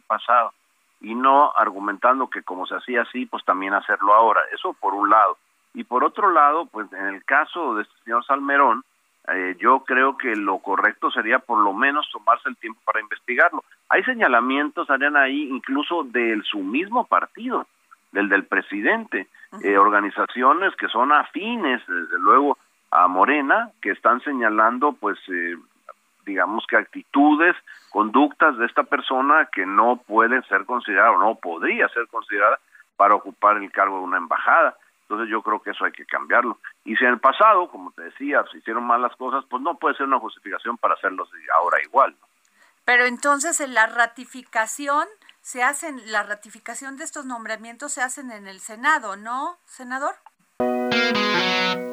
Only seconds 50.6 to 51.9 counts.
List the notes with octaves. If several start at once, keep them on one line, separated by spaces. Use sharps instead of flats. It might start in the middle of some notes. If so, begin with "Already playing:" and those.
Already playing: B3 F#4 B4 D#5
A#3
G#3
F3
F#3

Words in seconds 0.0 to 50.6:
pasado y no argumentando que como se hacía así, pues también hacerlo ahora. Eso por un lado. Y por otro lado, pues en el caso de este señor Salmerón, eh, yo creo que lo correcto sería por lo menos tomarse el tiempo para investigarlo. Hay señalamientos, Ariana, ahí incluso de su mismo partido, del del presidente, eh, organizaciones que son afines, desde luego, a Morena, que están señalando, pues, eh, digamos que actitudes, conductas de esta persona que no pueden ser consideradas o no podría ser considerada para ocupar el cargo de una embajada. Entonces yo creo que eso hay que cambiarlo. Y si en el pasado, como te decía, se hicieron mal las cosas, pues no puede ser una justificación para hacerlos ahora igual. Pero entonces en la ratificación se hacen, la ratificación de estos nombramientos se hacen en el Senado, ¿no, senador?